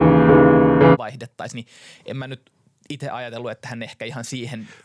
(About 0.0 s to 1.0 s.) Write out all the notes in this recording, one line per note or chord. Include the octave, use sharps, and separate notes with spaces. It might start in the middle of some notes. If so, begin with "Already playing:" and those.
Already playing: D#2 C#3 E3
D#2 C#3 E3
C#3 E3